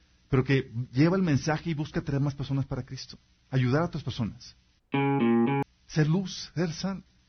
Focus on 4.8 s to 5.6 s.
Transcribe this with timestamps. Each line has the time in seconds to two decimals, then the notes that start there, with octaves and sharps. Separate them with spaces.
4.94 C#3
5.20 A#2
5.47 C#3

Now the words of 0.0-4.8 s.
pero que lleva el mensaje y busca traer más personas para Cristo. Ayudar a otras personas.